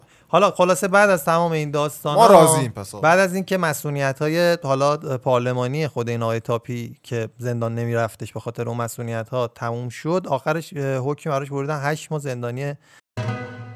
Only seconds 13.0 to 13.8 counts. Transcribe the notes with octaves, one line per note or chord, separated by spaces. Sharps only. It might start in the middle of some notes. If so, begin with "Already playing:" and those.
B2
A#2
B3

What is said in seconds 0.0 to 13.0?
حالا خلاصه بعد از تمام این داستان ما راضییم پس. بعد از اینکه مسئولیت های حالا پارلمانی خود این آقای تاپی که زندان نمیرفتش به خاطر اون مسئولیت ها تموم شد آخرش حکم براش بردن 8 ماه زندانی